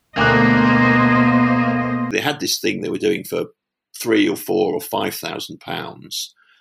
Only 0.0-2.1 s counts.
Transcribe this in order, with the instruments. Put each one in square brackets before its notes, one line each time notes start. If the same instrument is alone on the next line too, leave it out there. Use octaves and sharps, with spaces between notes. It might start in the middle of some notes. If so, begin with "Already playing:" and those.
[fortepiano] D2 D6 F#6 [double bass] B2 B3 [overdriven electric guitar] A#3 [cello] C5 D#5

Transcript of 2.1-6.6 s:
They had this thing they were doing for three or four or five thousand pounds,